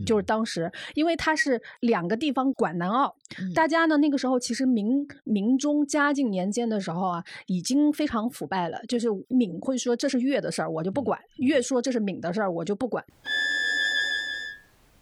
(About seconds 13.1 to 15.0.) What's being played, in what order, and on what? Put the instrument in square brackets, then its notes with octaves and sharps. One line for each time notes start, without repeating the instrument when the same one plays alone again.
[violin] G#6 A6